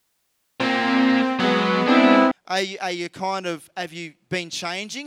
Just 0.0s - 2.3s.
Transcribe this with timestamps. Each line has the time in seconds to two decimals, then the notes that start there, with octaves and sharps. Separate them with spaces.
0.60 A#2 A#3 C4
1.40 F#3 G#3 B3
1.88 C4 D4 E4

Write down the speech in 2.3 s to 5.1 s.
are you, are you kind of, have you been changing?